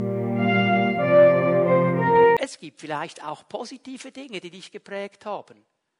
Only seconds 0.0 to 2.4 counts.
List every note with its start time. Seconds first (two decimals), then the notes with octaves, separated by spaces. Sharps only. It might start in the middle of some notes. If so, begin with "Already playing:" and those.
Already playing: A#2 G3
0.37 F5
1.02 C3 F3 D5
1.65 C5
1.97 A#4